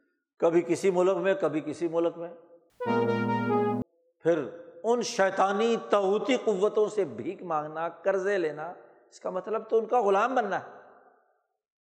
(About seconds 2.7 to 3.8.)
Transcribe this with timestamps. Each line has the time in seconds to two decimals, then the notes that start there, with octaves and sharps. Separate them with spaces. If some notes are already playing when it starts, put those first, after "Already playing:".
2.80 B4
2.85 A#2 G#3 B3 A#4
3.07 A#4
3.28 A#4
3.49 G#4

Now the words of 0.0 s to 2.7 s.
کبھی کسی ملک میں، کبھی کسی ملک میں۔